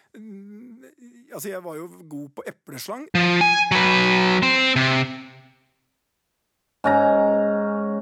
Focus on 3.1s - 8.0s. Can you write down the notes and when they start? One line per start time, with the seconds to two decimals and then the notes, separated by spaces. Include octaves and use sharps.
3.15 F3
3.41 G#5
3.72 F#3 B4
4.43 C4 C5
4.76 C3
6.84 G#2 C#4 A#5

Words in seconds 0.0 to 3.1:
mm, Altså, jeg var jo god på epleslang.